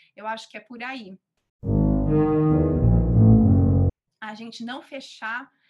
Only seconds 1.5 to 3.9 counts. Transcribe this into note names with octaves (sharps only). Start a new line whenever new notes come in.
G#1
D#3
E2
A#1
A1
F#1